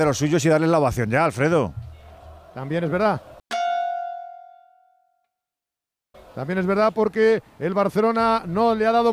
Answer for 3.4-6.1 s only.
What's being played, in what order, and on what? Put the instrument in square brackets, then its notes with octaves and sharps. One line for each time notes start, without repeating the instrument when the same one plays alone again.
[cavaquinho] F5 F#5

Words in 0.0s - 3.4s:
los suyos y darles la ovación ya, Alfredo. También es verdad.